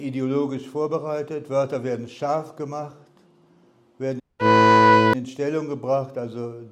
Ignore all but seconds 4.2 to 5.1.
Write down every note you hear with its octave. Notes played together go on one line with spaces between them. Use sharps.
A2 B4